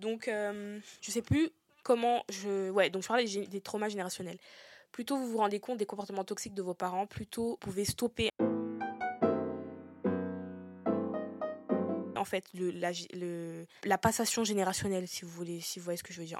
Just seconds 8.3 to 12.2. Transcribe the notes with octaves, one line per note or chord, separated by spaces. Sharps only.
A2 E3 B3 C5
G5
F#5
F#2 D#3 F#3 A3 C4 E5
F#2 F#3 B3
G2 E3 A3 C4 E5
D#5
D#5
G2 F#3 A3 C4 D#5
E4